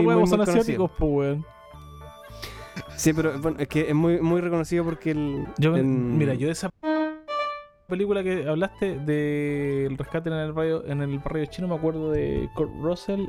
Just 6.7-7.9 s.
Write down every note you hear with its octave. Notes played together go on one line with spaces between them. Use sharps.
D#4
D5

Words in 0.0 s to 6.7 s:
muy, huevos muy son conocido. asiáticos, pues, weón. Sí, pero bueno, es que es muy, muy reconocido porque el. Yo, en- Mira, yo de esa